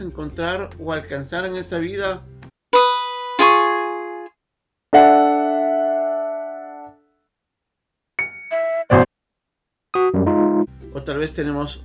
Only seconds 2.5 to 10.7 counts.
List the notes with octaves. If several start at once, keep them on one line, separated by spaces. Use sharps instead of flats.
B4 D#6
F4 G#4 G#5 C#6
D4 A4 E5 F#5
C#7
E5
A1 B2 C5 D5
F#4 D#6
F#2 G3
G#3 D#4 F4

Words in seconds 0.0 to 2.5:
encontrar o alcanzar en esta vida?